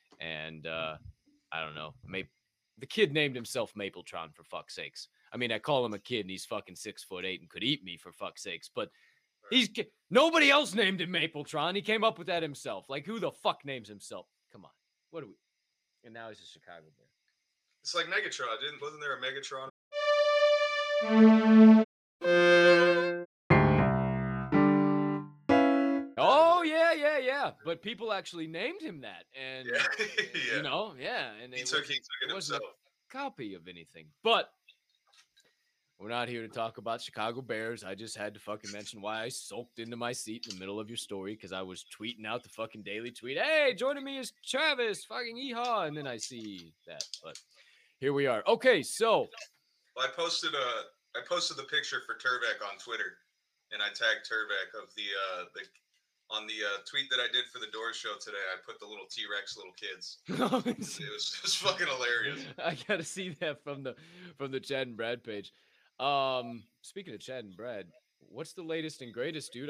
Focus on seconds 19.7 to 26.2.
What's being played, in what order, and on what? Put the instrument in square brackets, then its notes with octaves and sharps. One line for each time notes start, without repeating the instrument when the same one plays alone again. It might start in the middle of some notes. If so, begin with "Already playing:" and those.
[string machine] D5
A3
[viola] F3 C5
[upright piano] D2 G#2 G4 C7
C2
D3 G3 D4
C#4 E4 B4 E5 F5